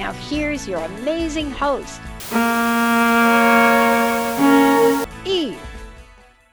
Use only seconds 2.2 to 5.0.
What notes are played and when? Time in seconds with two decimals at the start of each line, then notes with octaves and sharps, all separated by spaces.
2.32 A#3
3.27 C#5
4.39 C#4 A#4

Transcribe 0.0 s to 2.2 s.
Now, here's your amazing host,